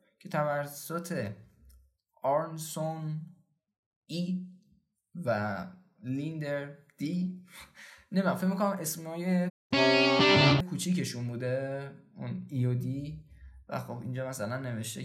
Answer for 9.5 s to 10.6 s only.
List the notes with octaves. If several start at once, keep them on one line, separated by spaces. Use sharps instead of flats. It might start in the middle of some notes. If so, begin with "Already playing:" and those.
C3 C#4
G3 D4 G4
D2 C#3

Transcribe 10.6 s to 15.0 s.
کوچیکشون بوده اون ای و دی. و خب اینجا مثلا نوشته